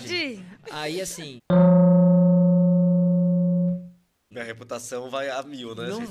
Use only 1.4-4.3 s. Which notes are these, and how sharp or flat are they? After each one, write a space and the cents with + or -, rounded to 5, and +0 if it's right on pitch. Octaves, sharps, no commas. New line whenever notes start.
F3 +0 C#5 -15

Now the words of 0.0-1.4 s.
Pode. Aí assim.